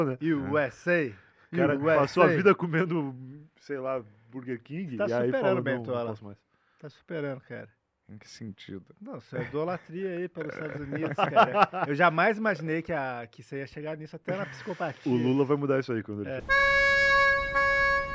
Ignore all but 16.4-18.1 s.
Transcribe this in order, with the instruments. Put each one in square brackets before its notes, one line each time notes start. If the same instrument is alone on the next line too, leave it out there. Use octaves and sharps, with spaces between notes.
[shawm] C#5
C#5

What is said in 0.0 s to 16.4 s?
né? E o USA? O cara USA? passou a vida comendo, sei lá, Burger King Tá e aí superando falou, o não, não posso mais. Tá superando, cara. Em que sentido? Não, isso é idolatria aí pelos Estados Unidos, cara. Eu jamais imaginei que, a, que você ia chegar nisso até na psicopatia. O Lula vai mudar isso aí quando ele É.